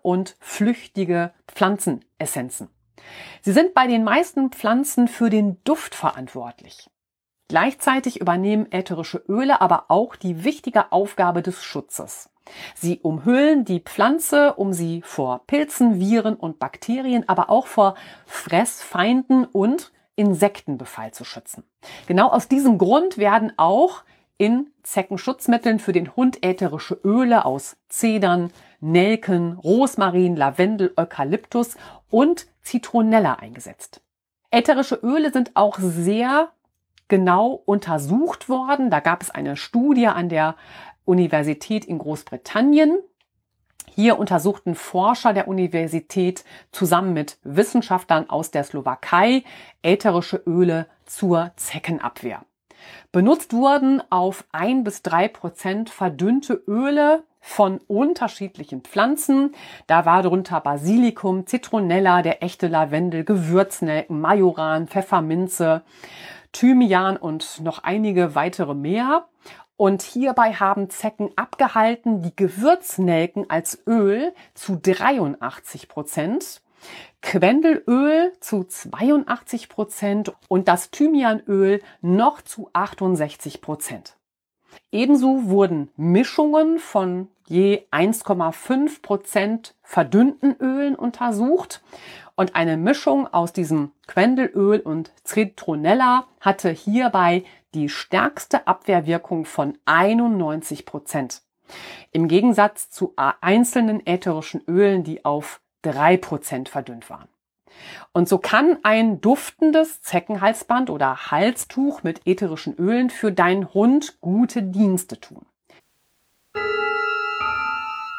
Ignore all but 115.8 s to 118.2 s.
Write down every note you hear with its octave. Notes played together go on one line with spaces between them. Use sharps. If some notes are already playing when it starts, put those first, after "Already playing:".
G#4 A4 E6 F6 B6
G#5
A5 D#6 D7